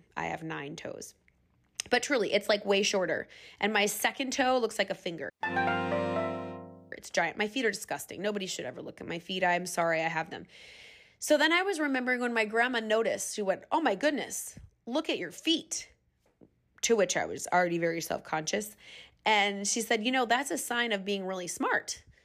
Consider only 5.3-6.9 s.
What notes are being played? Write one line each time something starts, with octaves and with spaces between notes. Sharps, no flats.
G2 F3 C4 F4 A#4 A5
G5
F5
D5
E5